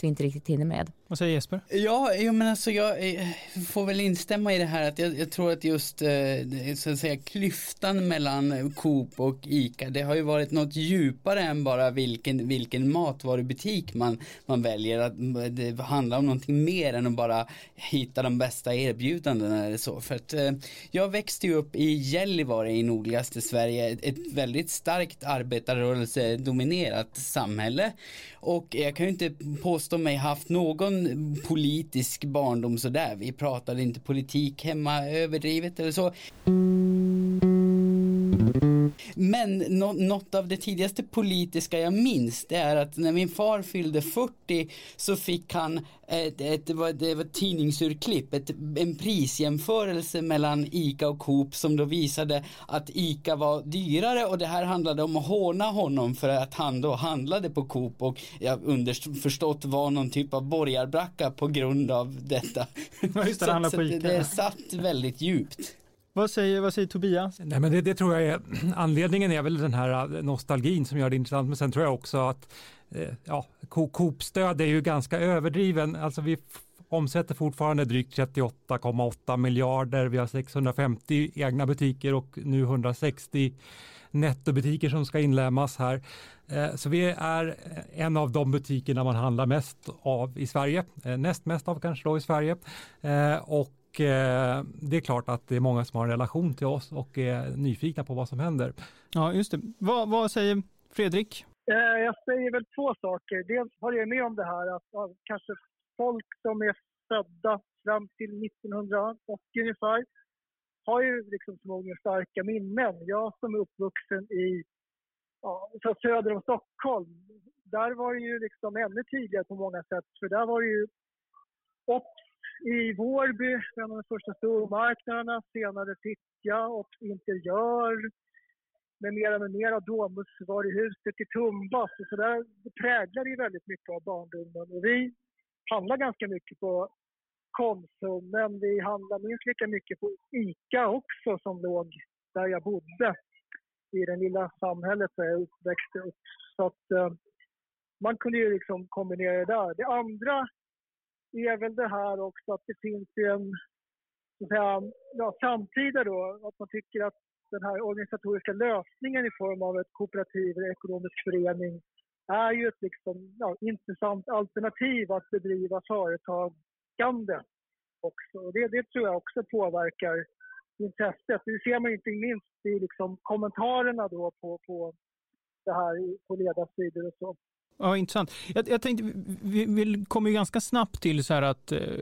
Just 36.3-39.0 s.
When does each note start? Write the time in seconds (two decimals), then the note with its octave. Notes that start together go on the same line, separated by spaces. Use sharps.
36.47 F#3
37.42 F#3
38.33 G2
38.40 A2
38.47 B2
38.55 C3
38.62 D3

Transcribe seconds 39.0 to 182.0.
Men nå- något av det tidigaste politiska jag minns det är att när min far fyllde 40 så fick han ett, ett, det, var, det var ett tidningsurklipp, ett, en prisjämförelse mellan ICA och Coop som då visade att ICA var dyrare och det här handlade om att håna honom för att han då handlade på Coop och jag underförstått var någon typ av borgarbracka på grund av detta. Just det, Så- så på det, det satt väldigt djupt. Vad säger, vad säger Tobias? Nej, men det, det tror jag är, anledningen är väl den här eh, nostalgin som gör det intressant, men sen tror jag också att eh, ja, Co- Coop-stöd är ju ganska överdriven. Alltså vi omsätter fortfarande drygt 38,8 miljarder. Vi har 650 egna butiker och nu 160 nettobutiker som ska inlämnas här. Eh, Så vi är en av de butikerna man handlar mest av i Sverige, näst mest av kanske då i Sverige. Eh, Och eh, det är klart att det är många som har en relation till oss och är nyfikna på vad som händer. Ja, just det. Vad, vad säger Fredrik? Eh, Jag säger väl två saker. Dels håller jag med om det här att ja, kanske folk som är födda fram till 1980 ungefär har ju liksom förmodligen starka minnen. Jag som är uppvuxen i ja, så söder om Stockholm, där var det ju liksom ännu tydligare på många sätt. För där var det ju Ops i Vårby, en av de första stormarknaderna, senare Fittja och Interiör. med mera, med mera. Domusvaruhuset i Tumba. Så, så där, det präglar ju väldigt mycket av barndomen. Och vi handlar ganska mycket på Konsum, men vi handlar minst lika mycket på ICA också som låg där jag bodde i det lilla samhället där jag växte upp. Så att eh, man kunde ju liksom kombinera det där. Det andra är väl det här också att det finns ju en så att säga, ja, samtida då, att man tycker att den här organisatoriska lösningen i form av ett kooperativ eller ekonomisk förening är ju ett liksom, ja, intressant alternativ att bedriva företagande också. Och det, det tror jag också påverkar intresset. Det ser man inte minst i liksom kommentarerna då på, på det här på ledarsidor och så. Ja, intressant. Jag, jag tänkte, vi, vi kommer ju ganska snabbt till så här att eh,